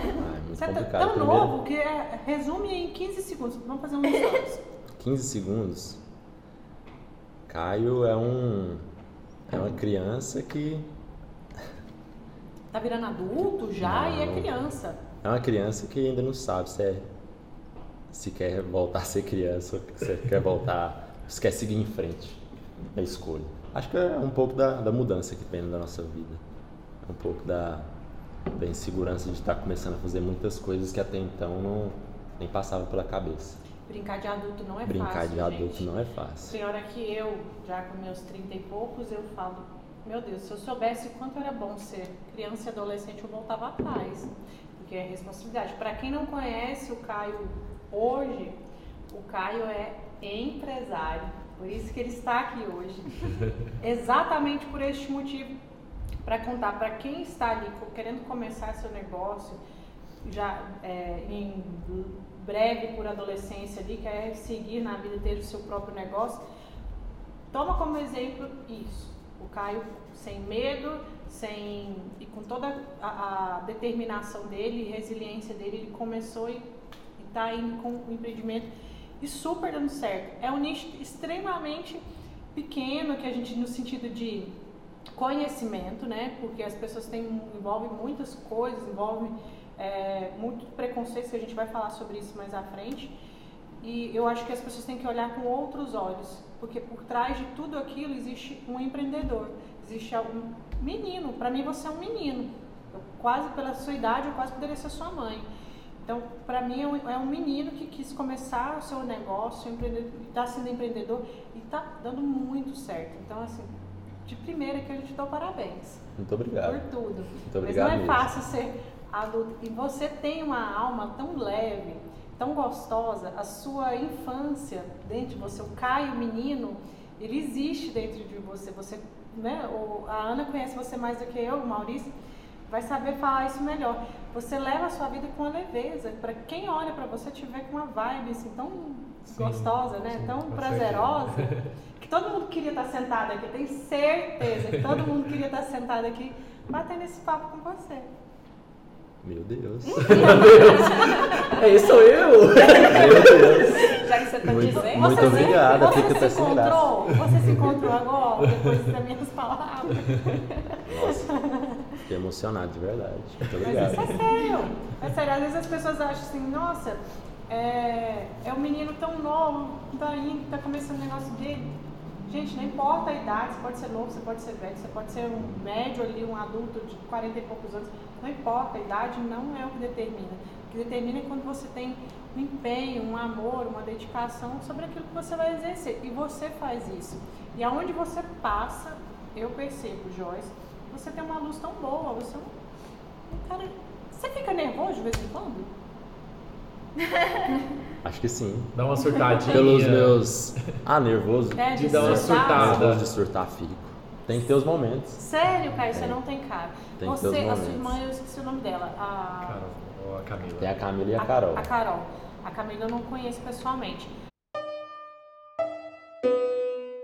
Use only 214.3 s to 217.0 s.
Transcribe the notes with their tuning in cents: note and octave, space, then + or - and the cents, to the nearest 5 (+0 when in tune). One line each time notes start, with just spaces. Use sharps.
D5 +35
E5 +0
B3 +15